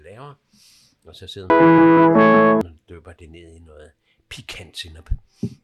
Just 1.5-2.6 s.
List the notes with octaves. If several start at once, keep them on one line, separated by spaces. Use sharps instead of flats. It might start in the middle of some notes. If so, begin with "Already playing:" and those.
Already playing: E4 G#4 B4
E3
E3
E4
A3 C#5
A3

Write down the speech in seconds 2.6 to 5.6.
man og døber det ned i noget pikant sinop.